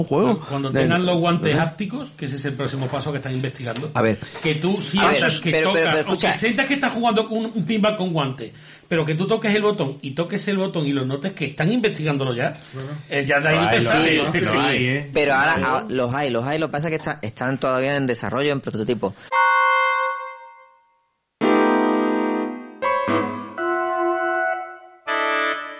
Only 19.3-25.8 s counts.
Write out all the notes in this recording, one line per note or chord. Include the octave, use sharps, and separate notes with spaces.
C5 A#5 C#6 F#6
A3 B3 D#4 F4 G4
C5 C#5 B5 C#6
G#2 B3 E4
F4 E5 F#5
D4 E4 A4 D5 D#5